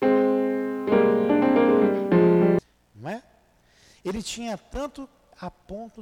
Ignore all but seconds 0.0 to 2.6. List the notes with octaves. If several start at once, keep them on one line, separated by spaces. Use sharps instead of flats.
G#3 C4
G#3
G3 A#3
D4
C4
A#3
G#3
G3
F3 G#3
G3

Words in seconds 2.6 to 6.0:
Não é? Ele tinha tanto a ponto